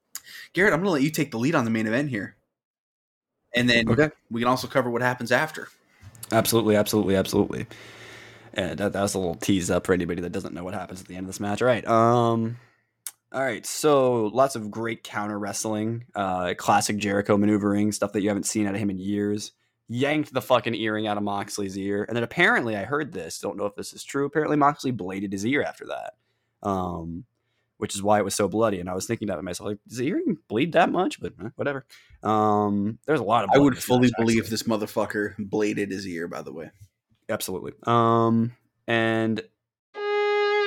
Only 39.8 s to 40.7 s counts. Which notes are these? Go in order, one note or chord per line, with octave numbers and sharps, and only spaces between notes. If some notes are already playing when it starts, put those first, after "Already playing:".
G#4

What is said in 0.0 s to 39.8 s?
Garrett, I'm gonna let you take the lead on the main event here, and then Okay. we can also cover what happens after. Absolutely, absolutely, absolutely. And that, that was a little tease up for anybody that doesn't know what happens at the end of this match. All right. Um all right, so lots of great counter wrestling, uh, classic Jericho maneuvering, stuff that you haven't seen out of him in years. Yanked the fucking earring out of Moxley's ear, and then apparently I heard this. Don't know if this is true. Apparently Moxley bladed his ear after that, um, which is why it was so bloody. And I was thinking that to myself, like, does the earring bleed that much? But eh, whatever. Um, there's a lot of. I would fully match, believe this motherfucker bladed his ear. By the way, absolutely. Um and